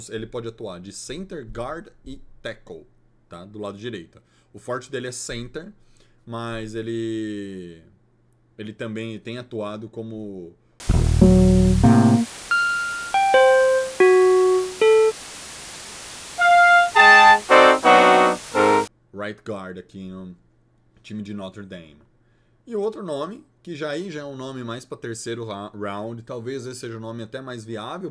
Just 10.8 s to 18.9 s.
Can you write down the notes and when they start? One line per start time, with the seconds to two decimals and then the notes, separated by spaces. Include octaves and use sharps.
10.89 D#1 G#1
11.21 F#3
11.83 A2 C3 A#3
12.51 F6
13.14 G5
13.34 C5
14.00 F#4
14.81 A4
16.39 F5
16.96 G#3 G#4 G5 A5
17.49 C4 D#4 F#4 A4 C5 D5
17.84 F#3 B3 C4 D4 D#4 F#4
18.55 G#2 C4 A4 A#4